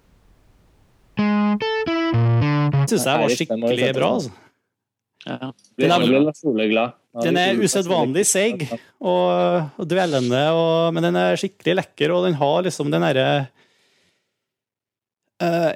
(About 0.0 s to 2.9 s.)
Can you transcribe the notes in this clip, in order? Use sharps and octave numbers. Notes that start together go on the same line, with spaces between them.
G#3
A4
E4
A#2
D3
C#3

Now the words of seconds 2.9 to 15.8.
syns jeg var skikkelig bra. altså. Ja. Den er-. Den er usedvanlig seig og, og dvelende, og, men den er skikkelig lekker, og den har liksom den derre uh,